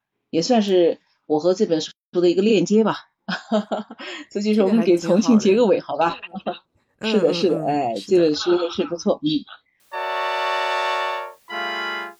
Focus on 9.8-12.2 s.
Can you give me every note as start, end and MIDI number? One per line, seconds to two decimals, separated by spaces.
9.93 11.31 66
9.93 11.31 70
9.93 11.31 73
9.93 11.31 74
9.93 11.31 76
9.93 11.31 81
11.50 12.08 55
11.50 12.08 57
11.50 12.08 65
11.50 12.08 68
11.50 12.08 77
11.50 12.08 83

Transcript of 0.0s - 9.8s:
也算是我和这本书的一个链接吧。这就是我们给重庆结个尾，好吧？是的，是的，哎，这本书是不错，嗯。